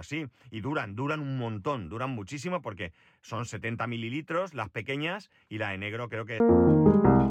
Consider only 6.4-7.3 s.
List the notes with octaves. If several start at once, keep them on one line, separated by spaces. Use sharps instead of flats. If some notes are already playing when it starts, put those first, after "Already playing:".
Already playing: A#3 A#4
F2
D#3
G3 G#3 G#4
C2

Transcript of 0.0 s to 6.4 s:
así, y duran, duran un montón, duran muchísimo porque son 70 mililitros las pequeñas y la de negro creo que